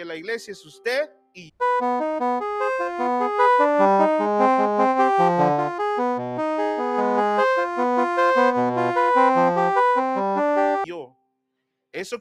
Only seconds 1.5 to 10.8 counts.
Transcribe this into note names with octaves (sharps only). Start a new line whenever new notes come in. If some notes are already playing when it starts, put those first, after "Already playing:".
B4
B3
D#4
B3
G#4
C5
F4
B3
G#4
B4
D4
G3
D#4
G#3
C4
G#3
C4
G4
F3
D3
F4
G#4
B3
B2
D#4
G#4
B3
G#3
G#4
C5
F4
B3
F4
C5
B3
B2
F4
B4
C4
F3
G4
B4
C4
G3
D4
G4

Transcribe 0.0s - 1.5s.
la iglesia es usted y